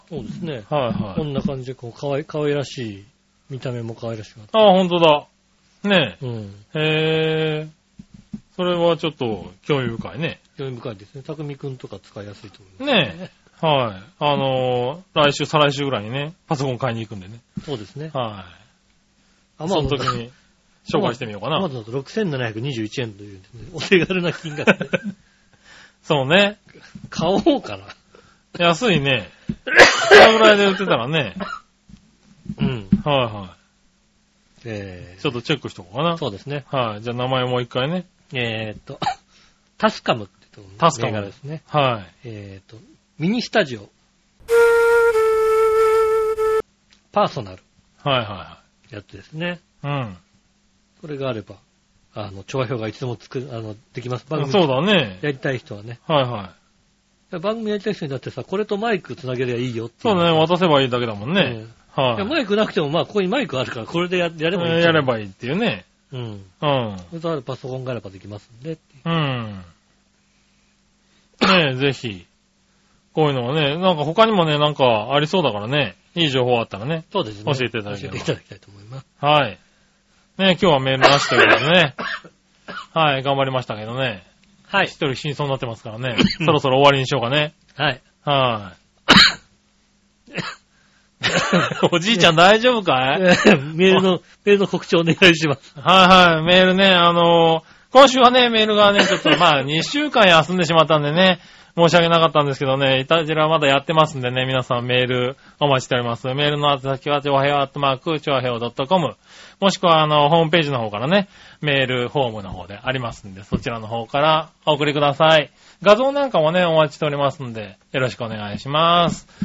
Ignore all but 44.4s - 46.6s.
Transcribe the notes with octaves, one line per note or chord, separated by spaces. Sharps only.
A#4
A4
A4